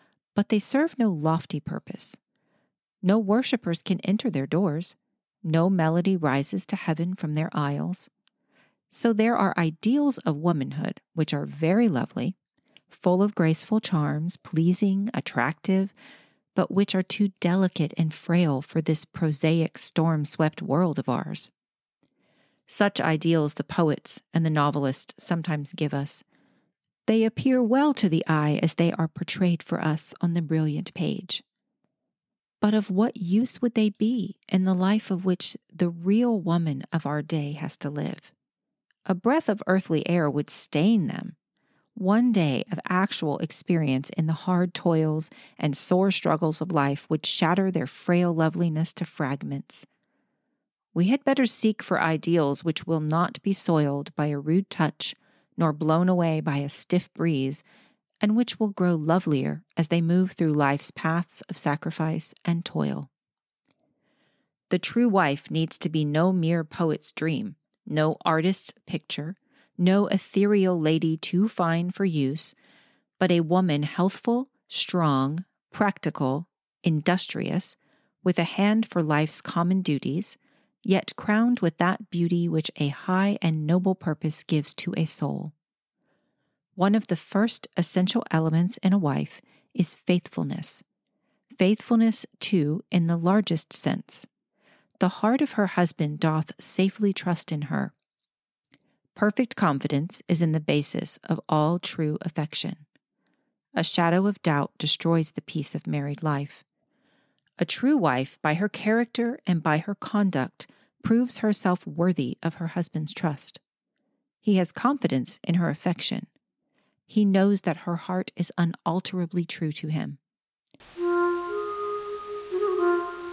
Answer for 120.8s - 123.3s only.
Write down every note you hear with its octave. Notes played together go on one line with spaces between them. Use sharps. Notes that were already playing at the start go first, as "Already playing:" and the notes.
F4
G#4
F#4
G#4
F#4
F4